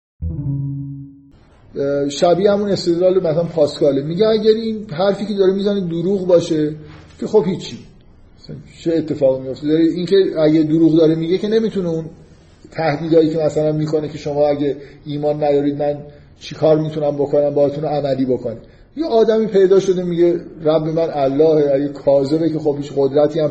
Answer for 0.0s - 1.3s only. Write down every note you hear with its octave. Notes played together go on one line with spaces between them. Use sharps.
E2
E3
D3
C#3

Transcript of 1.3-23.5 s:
شبیه همون استدلال مثلا پاسکاله. میگه اگر این حرفی که داره می‌زنه دروغ باشه که خب هیچی. چه اتفاقی میفته داره اینکه اگه دروغ داره میگه که نمی‌تونه اون تهدیدایی که مثلا می‌کنه که شما اگه ایمان ندارید من چیکار می‌تونم بکنم؟ باهاتون عملی بکنم. یه آدمی پیدا شده میگه رب من الله اگه کاذبه که خب هیچ قدرتی هم